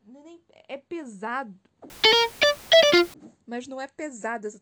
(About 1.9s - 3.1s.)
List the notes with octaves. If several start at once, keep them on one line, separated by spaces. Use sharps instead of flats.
A4
A#4
D5
E5
D5
F4